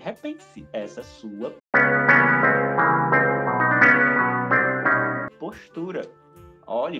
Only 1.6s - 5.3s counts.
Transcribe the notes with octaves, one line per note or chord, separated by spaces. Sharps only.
C#2 B3 C#4
C#3 E3 G3 A#3 B3 C#4
C#2 C4
C#3 E3 G3 A#3
C#2 C4
B2 F#3 B3
D#4
D4
C#2 B3 C#4
B2 F#3 B3
C2 C4 D4
B2 G3 C#4 D#4